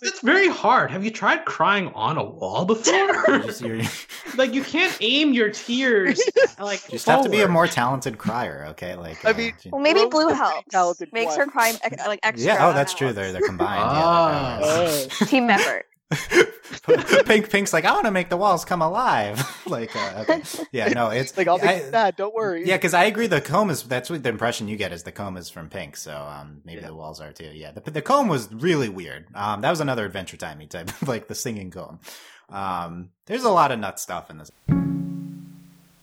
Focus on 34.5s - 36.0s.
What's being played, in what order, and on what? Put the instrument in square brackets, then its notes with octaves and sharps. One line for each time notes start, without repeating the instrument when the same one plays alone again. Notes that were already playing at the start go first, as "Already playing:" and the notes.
[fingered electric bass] D3 F3 A3 C#4